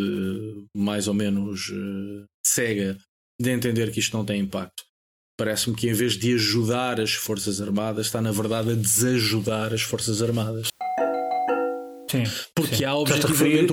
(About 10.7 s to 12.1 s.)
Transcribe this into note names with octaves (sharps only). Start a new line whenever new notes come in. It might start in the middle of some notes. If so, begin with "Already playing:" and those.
F#5
C#4 E4 B4 E5
F#5
F#5
C#4 E4 B4